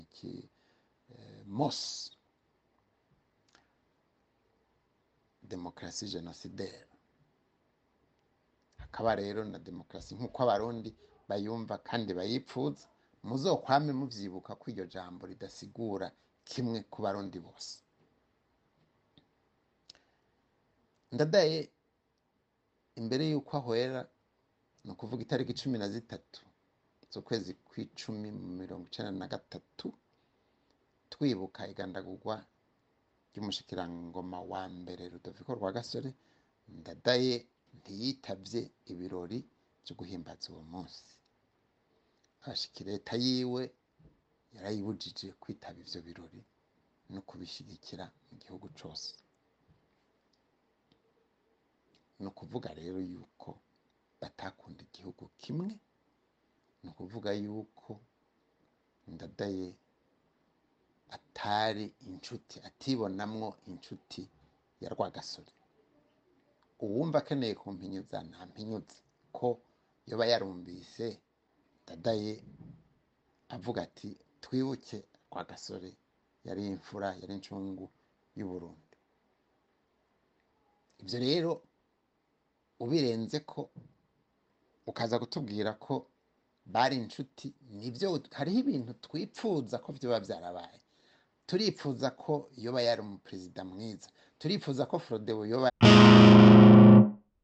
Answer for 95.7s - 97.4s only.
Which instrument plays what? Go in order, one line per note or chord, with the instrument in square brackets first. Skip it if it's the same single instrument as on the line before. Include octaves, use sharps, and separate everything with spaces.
[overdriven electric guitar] A#2 G#3